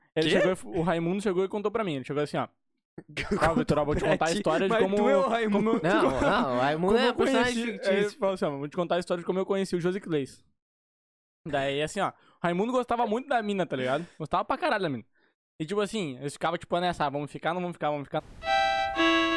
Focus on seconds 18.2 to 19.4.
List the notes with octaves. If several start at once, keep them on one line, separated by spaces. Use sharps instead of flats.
E5 G5
E4 C#5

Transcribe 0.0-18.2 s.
Ele chegou, e- o Raimundo chegou e contou pra mim. Ele chegou assim, ó. Ah, Vitor, eu vou te contar a história de mas como. é o Raimundo. como- Não, não, o Raimundo é eu personagem fictício. Ele falou assim, ó, vou te contar a história de como eu conheci o Josi Clayson. Daí, assim, ó, Raimundo gostava muito da mina, tá ligado? Gostava pra caralho da mina. E, tipo assim, eles ficavam, tipo, nessa, ah, vamos ficar, não vamos ficar, vamos ficar,